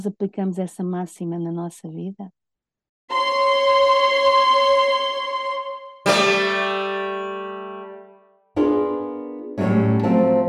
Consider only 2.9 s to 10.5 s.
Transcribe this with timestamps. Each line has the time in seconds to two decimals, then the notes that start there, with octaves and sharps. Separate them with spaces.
3.11 C#5 C6
6.06 G3 A3 D5
8.56 B3 D4 F4 G#4 A#4
9.58 A2 F#3 G3 A#3 C#4
10.03 F3 F#3 A3 C4 A5